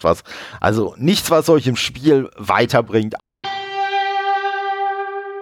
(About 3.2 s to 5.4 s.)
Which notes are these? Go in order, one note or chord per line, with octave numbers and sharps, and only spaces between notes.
G4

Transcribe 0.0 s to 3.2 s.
was. Also nichts, was euch im Spiel weiterbringt,